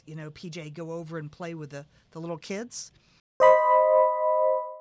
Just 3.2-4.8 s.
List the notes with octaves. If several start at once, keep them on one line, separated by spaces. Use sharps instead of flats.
C5 D#5 B5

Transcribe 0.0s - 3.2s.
you know, PJ go over and play with the, the little kids.